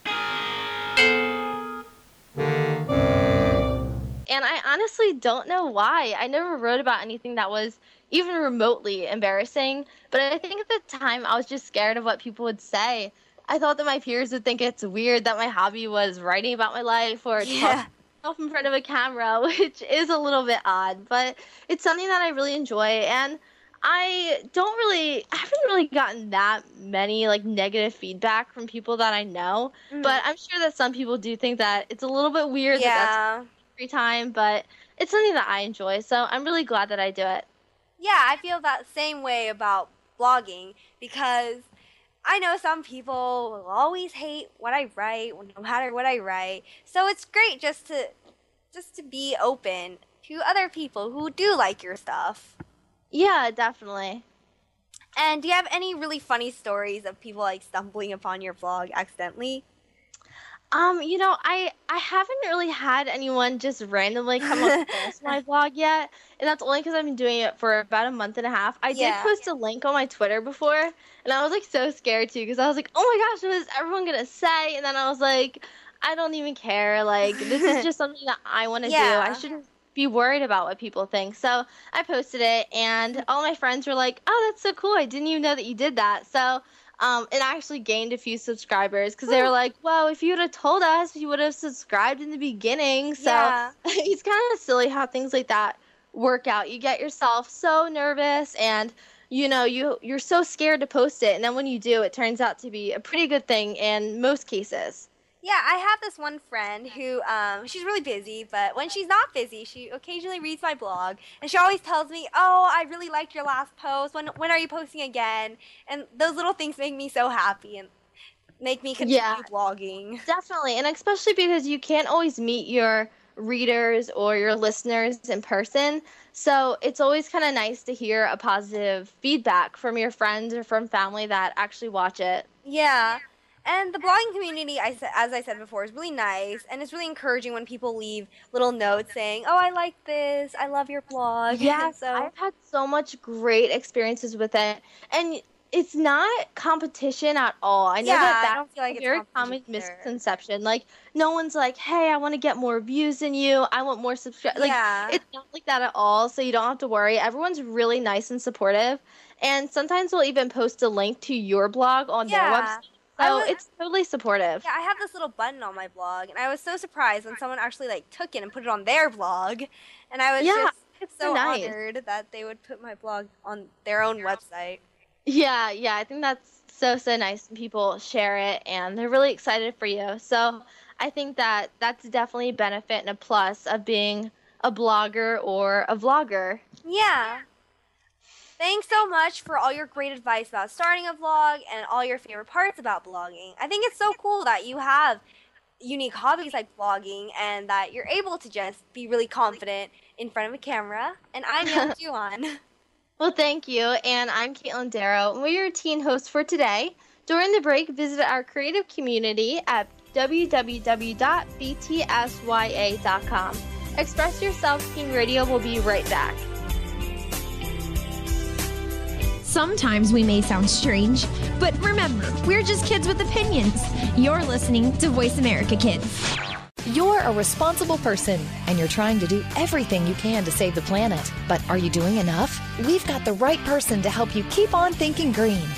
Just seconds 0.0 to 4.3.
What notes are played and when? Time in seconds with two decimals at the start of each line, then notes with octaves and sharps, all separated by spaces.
0.07 G#4 A#4
0.97 B3 A4 C5 F#5
2.37 D3 D#3 A#3 G4
2.89 G1 C2 F#2 A#2 C4 D5